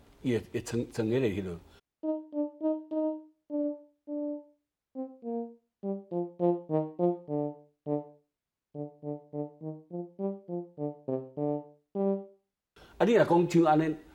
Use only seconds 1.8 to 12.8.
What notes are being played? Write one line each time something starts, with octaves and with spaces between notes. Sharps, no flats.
D#4
D4
D#4
D#4
D4
D4
C4
A#3
G3
F3
F3
D#3
F3
D3
D3
D3
D3
D3
D#3
F3
G3
F3
D3
C3
D3
G3